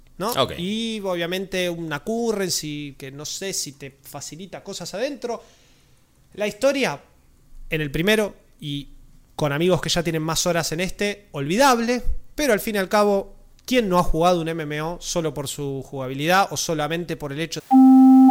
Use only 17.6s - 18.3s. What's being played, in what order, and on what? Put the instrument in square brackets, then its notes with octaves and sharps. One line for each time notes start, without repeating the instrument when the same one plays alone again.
[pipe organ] C4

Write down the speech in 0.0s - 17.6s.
¿No? Y obviamente una currency que no sé si te facilita cosas adentro. La historia en el primero y con amigos que ya tienen más horas en este, olvidable, pero al fin y al cabo, ¿quién no ha jugado un MMO solo por su jugabilidad o solamente por el hecho